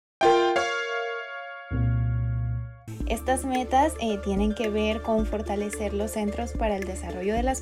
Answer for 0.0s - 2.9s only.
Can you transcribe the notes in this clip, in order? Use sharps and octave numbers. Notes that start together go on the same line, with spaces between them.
F4 A#4 E5 G5
C#5 F5
C2 A#2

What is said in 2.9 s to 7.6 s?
Estas metas eh, tienen que ver con fortalecer los centros para el desarrollo de las